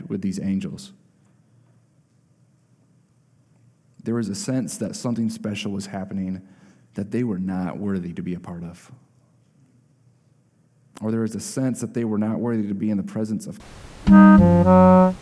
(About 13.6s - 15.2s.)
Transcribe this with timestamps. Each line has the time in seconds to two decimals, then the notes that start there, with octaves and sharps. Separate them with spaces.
14.07 G3 D#4
14.38 F#2 F3
14.64 F#3